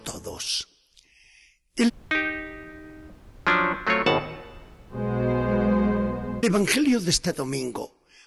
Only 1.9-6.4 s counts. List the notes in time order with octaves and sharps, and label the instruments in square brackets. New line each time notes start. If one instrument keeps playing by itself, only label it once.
[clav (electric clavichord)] D#4 G4
F3 F#3 C#4 D4
F#3 A3 C4 F4 C#5
G#1 D#2 B2 F#5 A5
[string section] B1 B2 G#3 C5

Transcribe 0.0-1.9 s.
todos, el